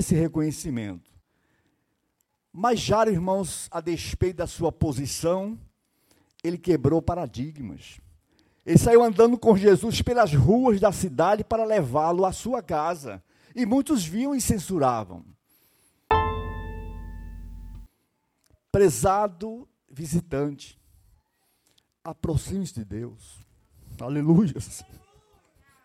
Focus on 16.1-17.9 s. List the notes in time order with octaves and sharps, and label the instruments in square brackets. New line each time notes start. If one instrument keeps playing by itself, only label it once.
[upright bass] F#1 E2 [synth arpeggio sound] A4 C6 [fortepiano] A5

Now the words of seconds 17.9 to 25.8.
Prezado visitante, aproxime-se de Deus. Aleluia.